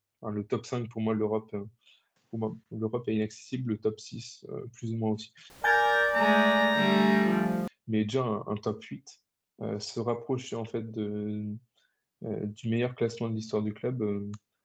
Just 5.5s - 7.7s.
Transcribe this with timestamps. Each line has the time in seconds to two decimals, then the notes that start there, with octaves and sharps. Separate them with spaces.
5.64 A#4 D5 G#5 G6 A6
6.15 G#3 A3 A#5
6.73 D3 G3 A3
7.25 F3